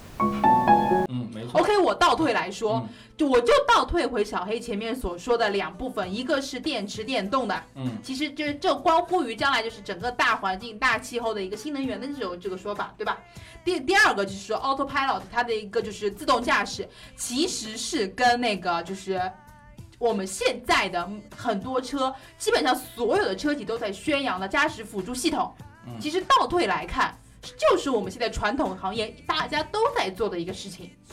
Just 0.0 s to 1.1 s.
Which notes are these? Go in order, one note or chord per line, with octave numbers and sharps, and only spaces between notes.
C#2 C#6
B2 F#3 A5
C#2 G#5
F#3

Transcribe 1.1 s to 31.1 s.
嗯，没错。OK，我倒退来说，嗯就我就倒退回小黑前面所说的两部分，一个是电池电动的，嗯其实就是这关乎于将来就是整个大环境、大气候的一个新能源的这种这个说法，对吧？第第二个就是说 autopilot 它的一个就是自动驾驶，其实是跟那个就是。我们现在的很多车，基本上所有的车企都在宣扬的驾驶辅助系统，嗯其实倒退来看，就是我们现在传统行业大家都在做的一个事情。